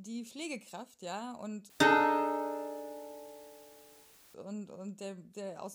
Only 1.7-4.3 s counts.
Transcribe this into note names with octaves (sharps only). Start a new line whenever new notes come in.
D4 D#4 G#4 A4